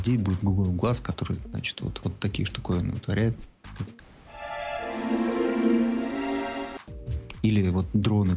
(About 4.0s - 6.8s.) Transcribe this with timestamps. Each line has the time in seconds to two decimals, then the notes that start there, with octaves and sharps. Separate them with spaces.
4.23 D5 E5 F5 G#5 A5
4.75 A3 A#3 C4 E4 F4 A#4
5.86 C#4 G4 E5 F5 A#5